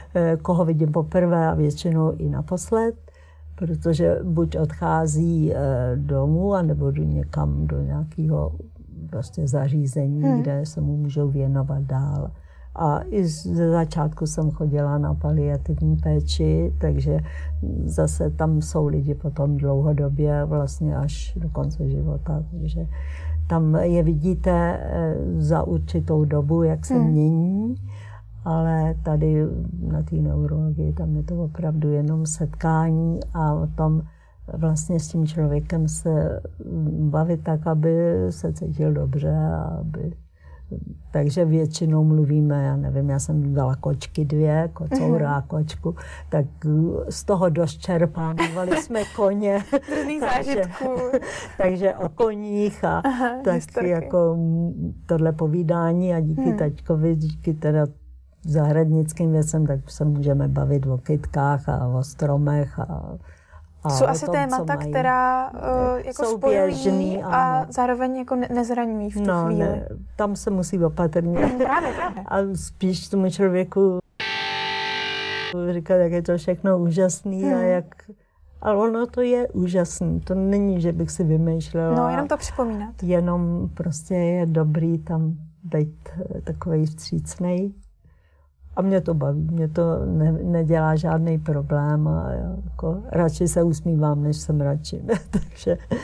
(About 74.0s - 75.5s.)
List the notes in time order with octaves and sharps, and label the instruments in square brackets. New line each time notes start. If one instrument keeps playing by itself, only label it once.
[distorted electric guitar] G4 A4